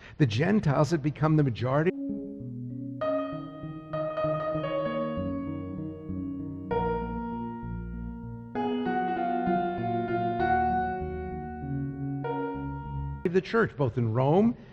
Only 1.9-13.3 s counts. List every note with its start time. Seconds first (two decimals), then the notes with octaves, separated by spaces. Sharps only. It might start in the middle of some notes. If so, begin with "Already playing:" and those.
Already playing: C#4
2.09 G#3
2.40 B2
2.70 C#4
3.01 C#4 D#5
3.32 D#3
3.63 D#3
3.93 D#3 D#5
4.17 D#5
4.24 D#3
4.40 D#5
4.55 D#3
4.63 C#5
4.85 A#3 C#5
5.17 F#2
5.47 D#3
5.78 D#3
6.09 F#2
6.39 D#3
6.71 A#1 A#4
7.01 A#3
7.32 A#2
7.63 A#1
7.93 A#3
8.23 A#2
8.55 B3 G#4
8.85 F#3 F#4
9.08 F#4
9.16 B3 F4
9.46 F#3 F4
9.78 A#2 F4
10.08 A#2 F4
10.39 D#2 F#4
10.70 F#3
11.01 D#2
11.31 D#2
11.62 C#3
11.93 C#3
12.23 C#4 A#4
12.54 C#2
12.85 C#2